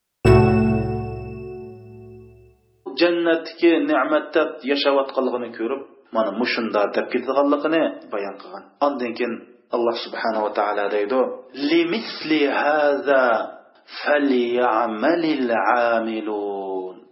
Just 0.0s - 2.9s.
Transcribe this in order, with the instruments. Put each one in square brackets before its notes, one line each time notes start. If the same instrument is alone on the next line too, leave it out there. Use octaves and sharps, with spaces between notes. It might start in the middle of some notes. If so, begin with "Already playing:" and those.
[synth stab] C2 A2 A3 F#4 E7